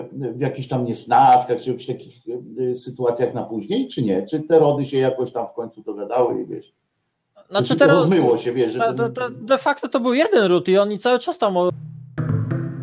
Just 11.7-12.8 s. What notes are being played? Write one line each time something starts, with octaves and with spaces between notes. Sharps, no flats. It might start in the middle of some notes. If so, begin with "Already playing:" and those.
Already playing: B2 D#3
B2 D#3
A2 C3
C3 E3